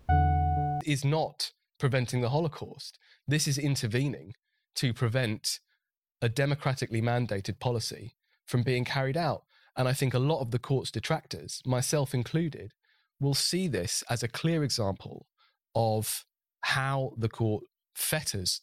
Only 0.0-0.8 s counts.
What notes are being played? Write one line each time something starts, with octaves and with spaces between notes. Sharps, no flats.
E2 D3 F#5
D3